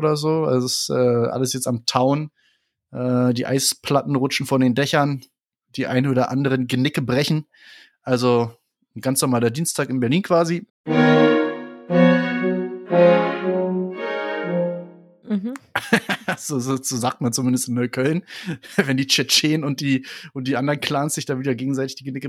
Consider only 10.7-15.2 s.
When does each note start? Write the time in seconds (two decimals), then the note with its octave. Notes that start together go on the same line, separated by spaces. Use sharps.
10.87 D#3 B3 F4 A#4 C#5
11.90 F3 B3 F#4 C#5
12.41 F#3
12.92 F3 G#3 C#4 F4 G#4
13.42 F#3
13.94 G#3 D#4 A#4 C#5
14.45 F3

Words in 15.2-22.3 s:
Mhm. So, so, so sagt man zumindest in Neukölln, wenn die Tschetschenen und die und die anderen Clans sich da wieder gegenseitig die Genicke